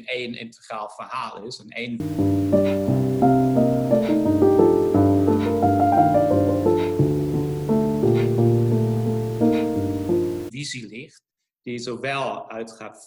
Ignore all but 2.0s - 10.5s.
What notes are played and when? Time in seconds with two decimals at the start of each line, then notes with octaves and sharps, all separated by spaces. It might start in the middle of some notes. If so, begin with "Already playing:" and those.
Already playing: G2 D#3
2.18 G2
2.52 G3 D5
2.88 C2
3.22 C3 F5
3.55 A#3 D#5
3.91 A3 D5
4.08 D#4
4.25 G2 D#4
4.42 G4
4.59 F3 A4
4.94 G2
5.27 A3 A4
5.46 A#4
5.62 G2 F5
5.80 F5
5.92 G5
5.97 D#3 F5
6.14 D5
6.30 G2 C5
6.49 C5
6.65 F3 A4
6.99 D2
7.34 D3
7.69 A3
8.03 A#2 G4
8.38 A#2
8.71 A3
9.06 A3
9.41 A#3 D#4
9.75 G2
10.09 F3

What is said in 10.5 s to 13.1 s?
visie ligt, die zowel uitgaat